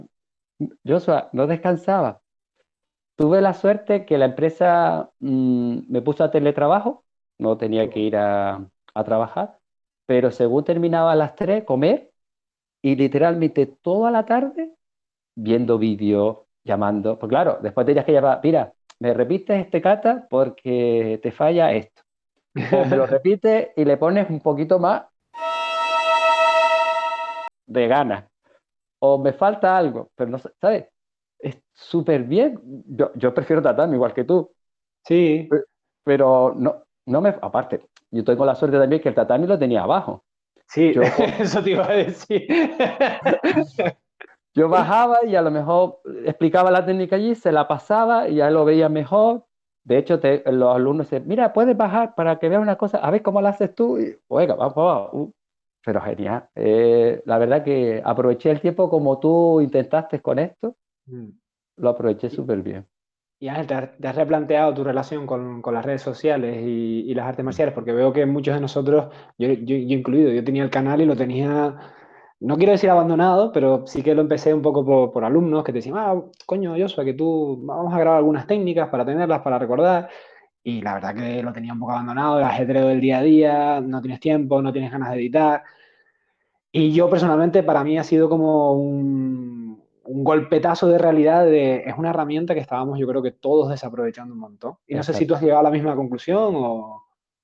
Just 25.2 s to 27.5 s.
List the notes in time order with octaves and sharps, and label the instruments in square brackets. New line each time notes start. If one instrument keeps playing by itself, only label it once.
[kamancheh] E5 A#5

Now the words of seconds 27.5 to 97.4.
de ganas. O me falta algo, pero no sé, ¿sabes? Es súper bien. Yo, yo, prefiero tatami igual que tú. Sí. Pero no, no me. Aparte, yo tengo la suerte también que el tatami lo tenía abajo. Sí, eso te iba a decir. yo bajaba y a lo mejor explicaba la técnica allí, se la pasaba y ya lo veía mejor, de hecho, los alumnos dicen, mira, puedes bajar para que veas una cosa, a ver cómo la haces tú. Y, oiga, vamos, vamos. Uh, pero genial. Eh, la verdad que aproveché el tiempo como tú intentaste con esto. Mm. Lo aproveché súper bien. Y Ángel, ¿te has, replanteado tu relación con, con las redes sociales y, y, las artes marciales? Porque veo que muchos de nosotros, yo, yo, yo incluido, yo tenía el canal y lo tenía no quiero decir abandonado, pero sí que lo empecé un poco por, alumnos que te decían, ah, coño, Joshua, que tú vamos a grabar algunas técnicas para tenerlas, para recordar. Y la verdad que lo tenía un poco abandonado, el ajedreo del día a día, no tienes tiempo, no tienes ganas de editar. Y yo personalmente, para mí ha sido como un, golpetazo de realidad de, es una herramienta que estábamos yo creo que todos desaprovechando un montón. Y no sé si tú has llegado a la misma conclusión o...